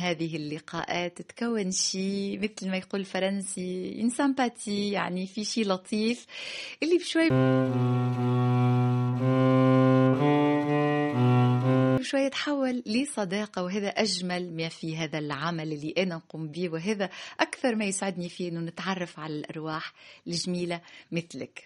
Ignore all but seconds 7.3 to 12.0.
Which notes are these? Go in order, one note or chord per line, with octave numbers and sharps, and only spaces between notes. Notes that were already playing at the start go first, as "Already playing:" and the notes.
Already playing: C3
B2
B2
C3
D3
D3
B2
C3